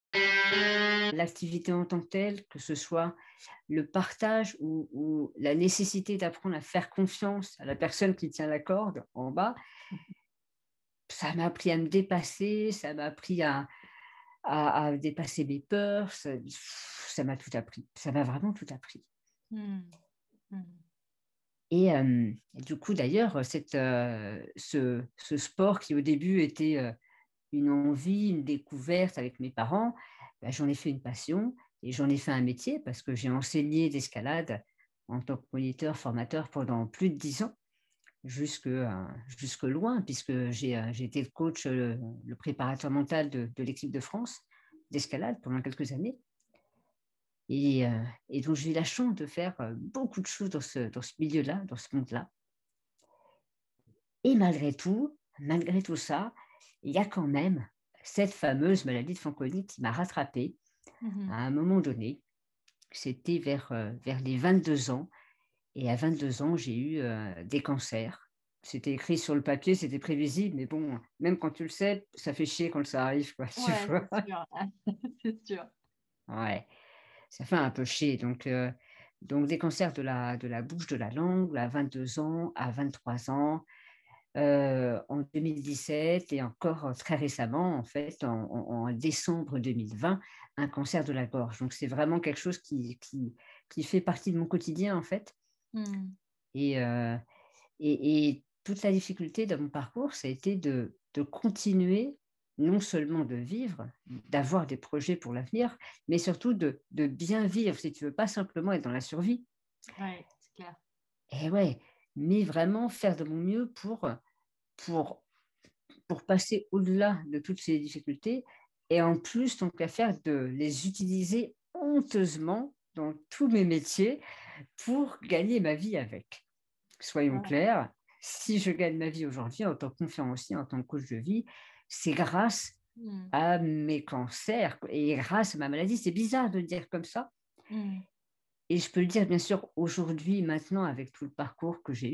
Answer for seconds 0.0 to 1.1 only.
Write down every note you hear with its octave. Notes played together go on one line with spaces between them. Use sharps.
G3
G#3